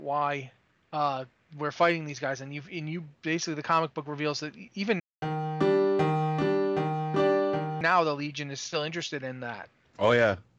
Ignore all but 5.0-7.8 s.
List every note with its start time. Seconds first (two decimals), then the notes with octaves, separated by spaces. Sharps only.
5.22 D#3
5.60 G3 D4
5.99 D#3
6.38 G3 D4
6.76 D#3
7.14 G3 D4 G4 D5
7.53 D#3